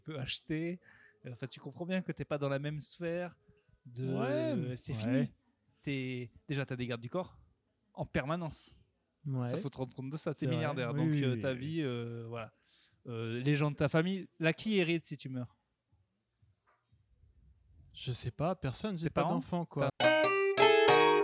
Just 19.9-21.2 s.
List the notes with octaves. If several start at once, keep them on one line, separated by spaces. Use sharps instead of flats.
D#4 F#5
G4
E4 G#4 A4
D#3 F#4 G#4 A#4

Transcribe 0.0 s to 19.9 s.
peux acheter. Euh, Enfin, tu comprends bien que t'es pas dans la même sphère. De... Ouais, euh, c'est ouais. fini. T'es... Déjà, tu as des gardes du corps en permanence. Ouais. Ça faut te rendre compte de ça. C'est T'es milliardaire. Oui, donc, oui, euh, ta oui. vie, euh, voilà. Les gens de ta famille, là, qui hérite si tu meurs? Je sais pas, personne. J'ai pas d'enfant, quoi.